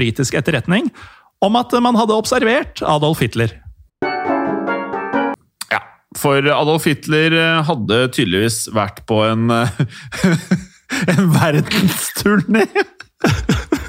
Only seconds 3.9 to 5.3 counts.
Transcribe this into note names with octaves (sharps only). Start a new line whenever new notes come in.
D4 F#4 G4 A4 F#5
C#4 E4 F4 G4 A4
G3 G#3 E4
A#4 C#5 F5
G4 A4
A#3 C#4 A#4 B4 G5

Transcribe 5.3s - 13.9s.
Ja, for Adolf Hitler eh, hadde tydeligvis vært på en eh, en verdensturné.